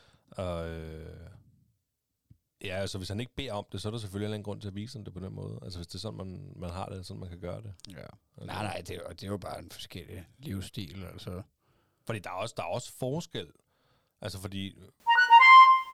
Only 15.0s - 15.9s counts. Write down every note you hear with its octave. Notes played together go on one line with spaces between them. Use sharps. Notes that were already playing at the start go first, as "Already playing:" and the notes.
A#5
F#6
A#5
C6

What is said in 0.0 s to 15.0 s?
Og, øh, ja, altså, hvis han ikke beder om det, så er der selvfølgelig ingen grund til at vise ham det på den måde. Altså, hvis det er sådan, man, man har det, sådan man kan gøre det. Ja. Nej, nej, det er, jo, det er jo bare en forskellig livsstil, altså. Fordi der er også, der er også forskel. Altså, fordi